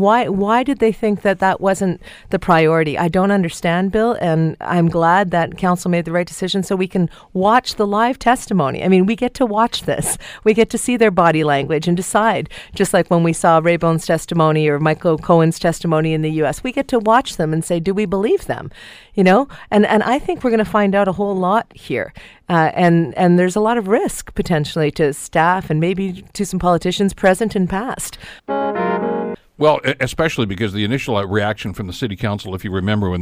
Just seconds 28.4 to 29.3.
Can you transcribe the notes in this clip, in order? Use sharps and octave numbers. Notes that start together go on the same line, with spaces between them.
G#3 C#4
G#3
F#3 F4 A#4
G#3
A#3 C#4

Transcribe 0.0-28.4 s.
Why why did they think that that wasn't the priority? I don't understand, Bill, and I'm glad that council made the right decision so we can watch the live testimony. I mean, we get to watch this. We get to see their body language and decide, just like when we saw Raybould's testimony or Michael Cohen's testimony in the US. We get to watch them and say, do we believe them? You know? And and I think we're going to find out a whole lot here. Uh, and and there's a lot of risk potentially to staff and maybe to some politicians present and past.